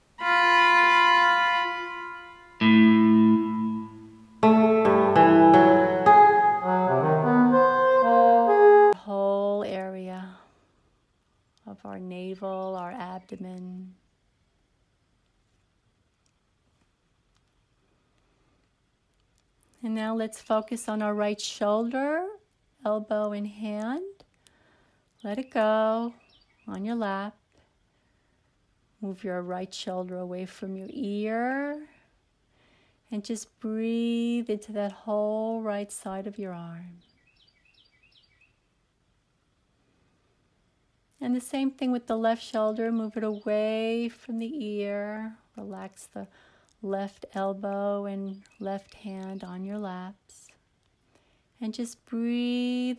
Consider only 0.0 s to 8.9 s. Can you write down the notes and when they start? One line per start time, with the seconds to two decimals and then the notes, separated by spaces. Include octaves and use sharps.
0.22 F4 B5
2.61 A2
4.43 A3
4.85 G2
5.16 E3
5.54 F#3
6.06 G#4
6.61 F#3
6.89 C3
7.02 D#3
7.23 B3
7.52 C5
8.04 A#3
8.48 G#4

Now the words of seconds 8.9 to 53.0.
whole area of our navel, our abdomen. And now let's focus on our right shoulder, elbow in hand. Let it go on your lap. Move your right shoulder away from your ear. And just breathe into that whole right side of your arm. And the same thing with the left shoulder, move it away from the ear. Relax the left elbow and left hand on your laps. And just breathe